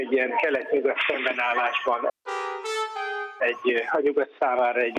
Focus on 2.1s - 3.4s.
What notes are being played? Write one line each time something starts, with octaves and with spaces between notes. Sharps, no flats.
G4 G#4 A#4 B4
A4
G#4 G5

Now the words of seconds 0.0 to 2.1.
egy ilyen kelet-nyugat szembenállásban